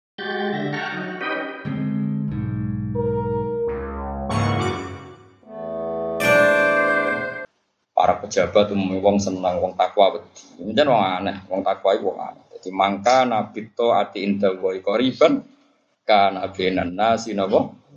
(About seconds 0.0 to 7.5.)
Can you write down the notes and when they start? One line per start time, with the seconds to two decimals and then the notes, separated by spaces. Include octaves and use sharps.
0.18 G#3 F#4 G4 G6 A6
0.53 D3 E5 A#6
0.73 F#5 G5 A5 A#5 C#6 F6
0.92 F#3 D#4
1.04 F#4
1.21 C#4 D#4 G4 B4 D#5 G5
1.65 D3 G#3 C4
2.28 B1 G#2
2.95 A#4
3.67 C#2
4.29 G#2 C#3 E3 A#3 F#5 C#6
4.56 F#2 F#4 D6
5.44 E2 A3 B3
6.20 D4 C5 D5